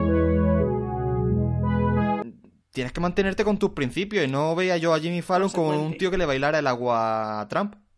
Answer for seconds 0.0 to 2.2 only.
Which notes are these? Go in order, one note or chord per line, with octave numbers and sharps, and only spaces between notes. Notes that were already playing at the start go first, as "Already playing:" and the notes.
Already playing: E2 E3 G#3 C#5
B4
C#2 B2 F#3 G#4
F#4
G#4
E2 B2 G#3
B4
E3 G#3 G#4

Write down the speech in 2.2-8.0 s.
tienes que mantenerte con tus principios y no veía yo a Jimmy Fallon como un tío que le bailara el agua a Trump.